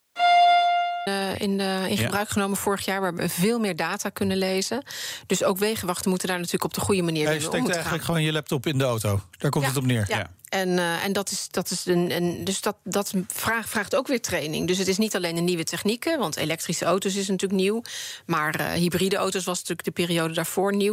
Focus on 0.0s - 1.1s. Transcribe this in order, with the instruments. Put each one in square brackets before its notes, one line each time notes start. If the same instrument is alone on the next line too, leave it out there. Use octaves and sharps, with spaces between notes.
[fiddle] F5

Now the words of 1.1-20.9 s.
uh, in, in gebruik ja. genomen vorig jaar, waar we veel meer data kunnen lezen. Dus ook wegenwachten moeten daar natuurlijk op de goede manier mee om Je steekt eigenlijk gewoon je laptop in de auto. Daar komt ja, het op neer. Ja. En, uh, en dat is, dat is een, een, dus dat, dat vraagt, vraagt ook weer training. Dus het is niet alleen de nieuwe technieken, want elektrische auto's is natuurlijk nieuw. Maar uh, hybride auto's was natuurlijk de periode daarvoor nieuw.